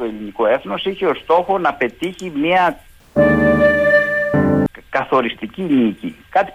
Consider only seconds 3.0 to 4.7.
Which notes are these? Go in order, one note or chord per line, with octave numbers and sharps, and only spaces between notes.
D#2 D3 G#3 D#4 D5
G1 F2 D3 G3 C4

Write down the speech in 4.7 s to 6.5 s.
καθοριστική νίκη. Κάτι